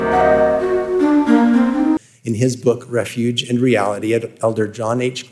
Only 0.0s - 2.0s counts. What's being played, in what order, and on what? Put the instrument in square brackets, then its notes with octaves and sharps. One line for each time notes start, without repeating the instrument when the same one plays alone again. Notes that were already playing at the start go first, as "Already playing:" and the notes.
Already playing: [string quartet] D2 C3 D#3 F#3
[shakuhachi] F#5
D#5
F#4
D4
A#3
C4
D4
D#4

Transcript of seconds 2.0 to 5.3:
In his book, Refuge and Reality, Elder John H.